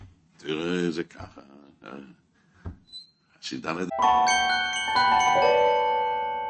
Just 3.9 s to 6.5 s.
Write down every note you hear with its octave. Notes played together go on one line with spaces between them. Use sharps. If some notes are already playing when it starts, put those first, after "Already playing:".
Already playing: E5 G5
B5
F#5 A5 C#6
G6 C#7 G7
F#6
C#7 F#7
A5
G5 B5 F#6
F#5 A5
C#7 F#7
G5 B5
C#5
B4 D5 A5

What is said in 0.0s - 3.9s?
תראה, זה ככה. השידלת